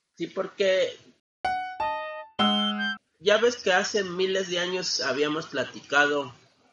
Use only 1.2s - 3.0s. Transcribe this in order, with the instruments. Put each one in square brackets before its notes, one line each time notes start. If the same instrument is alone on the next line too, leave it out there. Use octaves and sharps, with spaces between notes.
[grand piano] F#5
[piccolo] D#5 [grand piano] A5
[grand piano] G#3 F#5 E6 [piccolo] G7
[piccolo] G6